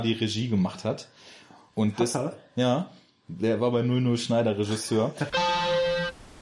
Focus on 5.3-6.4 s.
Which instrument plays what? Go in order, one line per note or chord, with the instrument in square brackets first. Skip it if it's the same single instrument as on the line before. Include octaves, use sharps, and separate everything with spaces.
[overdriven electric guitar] C5 A5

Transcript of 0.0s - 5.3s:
die Regie gemacht hat. Und das, ja, der war bei 00 Schneider Regisseur.